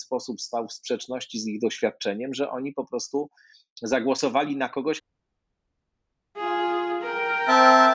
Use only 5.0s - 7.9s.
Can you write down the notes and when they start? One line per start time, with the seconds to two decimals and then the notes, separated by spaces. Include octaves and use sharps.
6.37 F4 G#4
7.02 A#4 G5
7.48 C4 E5 A5